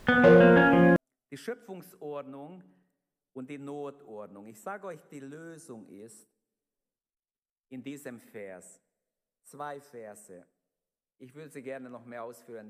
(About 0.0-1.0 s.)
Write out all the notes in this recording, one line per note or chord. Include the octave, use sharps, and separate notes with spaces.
B3
F3 A#4 C#5
A#3
C#4
F3